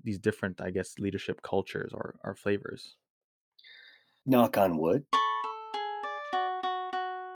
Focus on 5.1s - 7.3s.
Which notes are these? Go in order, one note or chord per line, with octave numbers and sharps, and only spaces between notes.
A4 B5 C#6
A4
G#4
D5
F#4
F#4
F#4